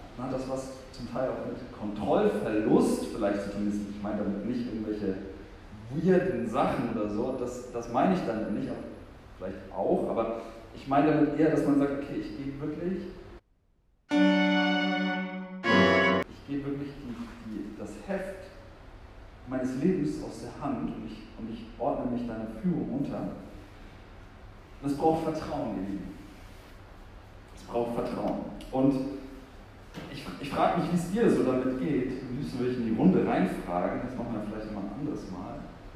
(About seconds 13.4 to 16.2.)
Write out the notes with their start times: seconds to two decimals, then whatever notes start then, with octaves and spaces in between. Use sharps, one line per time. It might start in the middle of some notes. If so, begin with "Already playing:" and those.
14.11 F#3 D4 F#5
15.64 F#2 C3 E3 F4 C#5 B5